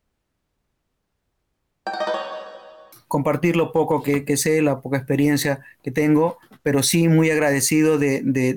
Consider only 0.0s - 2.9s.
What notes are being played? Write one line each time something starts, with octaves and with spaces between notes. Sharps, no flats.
G5
F#5
D#5
B4
C#5